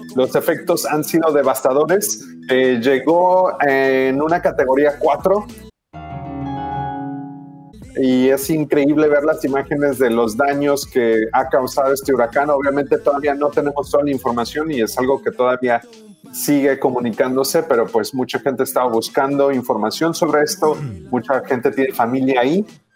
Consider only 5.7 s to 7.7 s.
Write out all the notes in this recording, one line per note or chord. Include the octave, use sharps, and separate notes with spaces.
D#2 F5
C#3 F#3
D#2
C#3 F#3 G#5
D#2 F#5
C#3 F#3 G#5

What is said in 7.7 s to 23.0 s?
y es increíble ver las imágenes de los daños que ha causado este huracán. Obviamente todavía no tenemos toda la información y es algo que todavía sigue comunicándose, pero pues mucha gente estaba buscando información sobre esto, mucha gente tiene familia ahí.